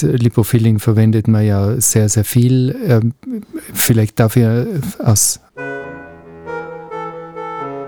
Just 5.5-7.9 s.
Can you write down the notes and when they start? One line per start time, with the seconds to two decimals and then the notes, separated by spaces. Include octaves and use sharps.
5.57 C#3 B4
5.79 E2
6.02 E2
6.23 E2
6.46 E3 A#4
6.68 E3
6.90 E3 A4
7.13 E3
7.35 E3 A4
7.58 C#3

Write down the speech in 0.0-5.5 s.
Lipofilling verwendet man ja sehr, sehr viel. Ähm, vielleicht darf ich aus